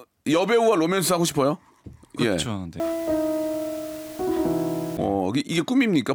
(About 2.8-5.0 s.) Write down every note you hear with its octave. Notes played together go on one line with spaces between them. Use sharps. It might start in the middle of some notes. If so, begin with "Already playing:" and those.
Already playing: E4 E5
D#4 D#5
F#4
E4
D#4
E3 E4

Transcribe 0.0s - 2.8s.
여배우와 로맨스 하고 싶어요? 그렇죠, 네.